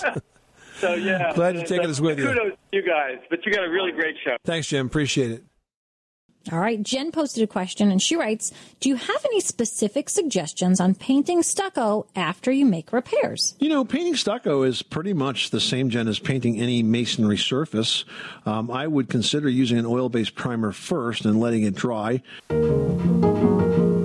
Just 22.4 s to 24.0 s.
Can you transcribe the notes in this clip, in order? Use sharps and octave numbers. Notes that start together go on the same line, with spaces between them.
D#2 A#4
C#3 G#3
F2
F3 A#3
G#2 G#4
F#3 B3 G#4
F2 A#4
F3 G#3